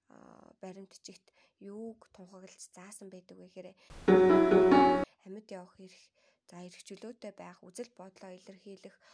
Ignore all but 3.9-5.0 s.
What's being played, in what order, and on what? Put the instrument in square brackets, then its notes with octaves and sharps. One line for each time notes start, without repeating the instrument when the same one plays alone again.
[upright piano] F#3
E4
F#3
C#4